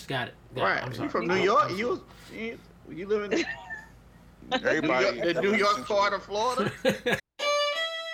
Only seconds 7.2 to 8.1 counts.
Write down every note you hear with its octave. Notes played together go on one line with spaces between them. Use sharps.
D5
E5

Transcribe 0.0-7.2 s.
Got it. Got it. I'm Right. sorry. You from New York? You was you, you live in New Everybody, York, the New York part of Florida?